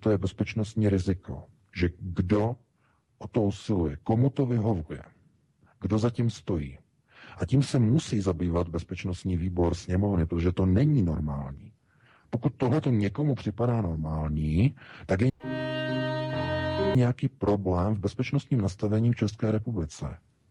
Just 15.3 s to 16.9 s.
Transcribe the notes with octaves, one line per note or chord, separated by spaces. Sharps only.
C3 D#4
C3
F2 D#4
G3